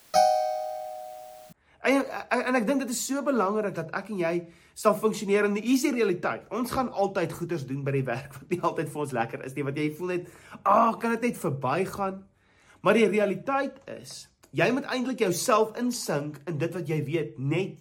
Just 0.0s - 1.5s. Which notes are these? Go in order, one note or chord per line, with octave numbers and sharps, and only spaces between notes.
D#5 F#5 G5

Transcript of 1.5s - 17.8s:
En en, en ek dink dit is so belangrik dat ek en jy sal funksioneer in die easy realiteit. Ons gaan altyd goeders doen by die werk wat nie altyd vir ons lekker is nie. Wat jy voel net, "Ag, oh, kan dit net verbygaan?" Maar die realiteit is, jy moet eintlik jouself insink in dit wat jy weet net